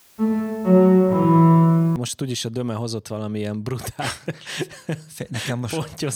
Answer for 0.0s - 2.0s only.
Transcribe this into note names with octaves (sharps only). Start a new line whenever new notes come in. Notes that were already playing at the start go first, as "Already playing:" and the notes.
A3
F#3
E3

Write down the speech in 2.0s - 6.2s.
Most úgyis a Döme hozott valamilyen brutál Nekem most